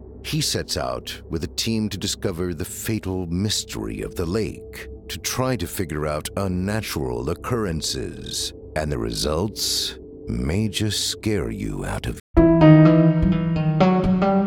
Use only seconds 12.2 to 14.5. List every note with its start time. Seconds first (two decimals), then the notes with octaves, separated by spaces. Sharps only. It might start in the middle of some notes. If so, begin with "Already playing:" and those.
12.37 E3 E4
12.61 D#3 D#4
12.85 E3
13.22 F#3
13.32 E3
13.56 D#3
13.80 F#3
14.04 F#3
14.22 G3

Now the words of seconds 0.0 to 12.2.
He sets out with a team to discover the fatal mystery of the lake, to try to figure out unnatural occurrences, and the results may just scare you out of